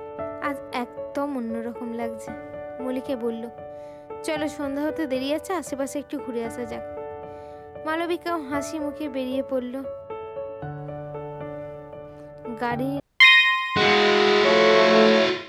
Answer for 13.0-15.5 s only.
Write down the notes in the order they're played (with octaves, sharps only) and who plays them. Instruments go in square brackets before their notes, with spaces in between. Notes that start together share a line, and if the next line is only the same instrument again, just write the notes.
[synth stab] C6 A#6 D#7
[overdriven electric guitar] G#3 [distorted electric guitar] E4 F#4
[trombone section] F3 A3 [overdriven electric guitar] C#5